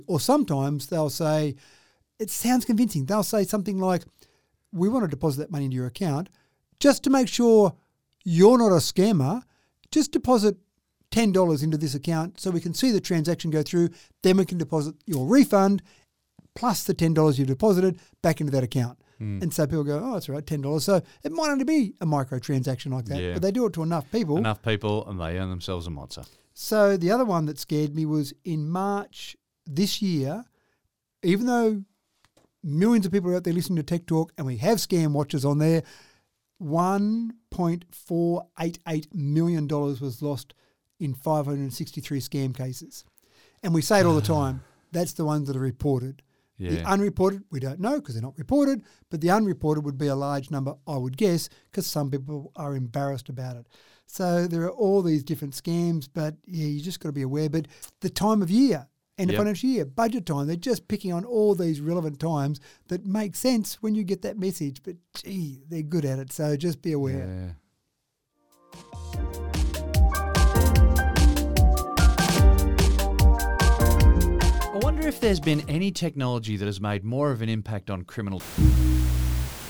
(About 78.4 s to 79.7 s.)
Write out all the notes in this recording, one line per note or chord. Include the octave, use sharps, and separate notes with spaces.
B1 D#4